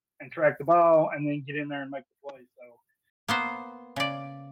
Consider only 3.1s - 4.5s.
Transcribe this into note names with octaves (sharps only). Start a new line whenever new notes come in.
A#3 B3 C5
C#3 D5